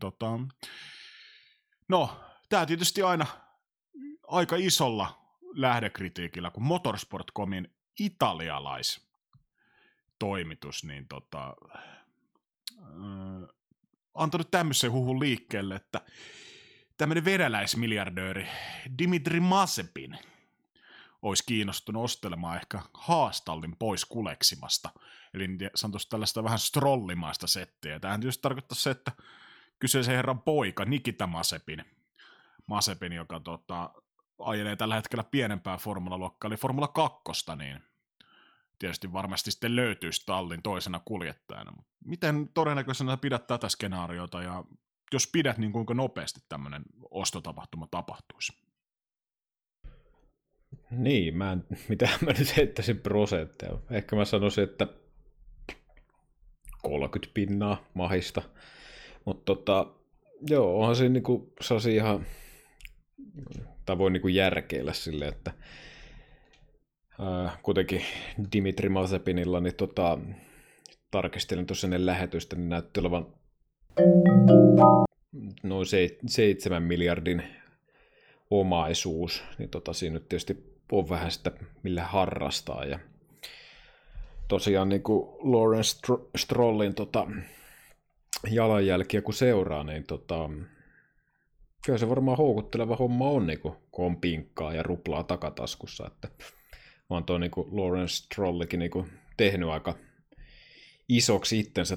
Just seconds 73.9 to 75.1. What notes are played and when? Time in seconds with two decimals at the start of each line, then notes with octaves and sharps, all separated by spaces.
73.97 F3 F#3 F4 C5 D5
74.26 B2 G3
74.47 D#4 F4 F#4 C5 D#5 E5
74.77 D5 D#5 G5 A5 B5 D#6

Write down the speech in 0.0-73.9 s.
tota... No, tämä tietysti aina aika isolla lähdekritiikillä, kun Motorsport.comin italialais toimitus, niin tota, äh, antanut tämmöisen huhun liikkeelle, että tämmöinen venäläismiljardööri Dimitri Masepin olisi kiinnostunut ostelemaan ehkä haastallin pois kuleksimasta. Eli sanotaan tällaista vähän strollimaista settiä. Tämähän tietysti tarkoittaa se, että kyseisen herran poika Nikita Masepin, Masepin joka tota, ajelee tällä hetkellä pienempää formulaluokkaa, eli Formula 2, niin tietysti varmasti sitten löytyisi tallin toisena kuljettajana. Miten todennäköisenä pidät tätä skenaariota, ja jos pidät, niin kuinka nopeasti tämmöinen ostotapahtuma tapahtuisi? Niin, mä en, mitä mä nyt heittäisin prosentteja. Ehkä mä sanoisin, että 30 pinnaa mahista. Mutta tota, joo, onhan se niinku, ihan tai voi niin kuin järkeillä sille, että ää, kuitenkin Dimitri Mazepinilla, niin tota, tarkistelin tuossa ennen lähetystä, niin näytti olevan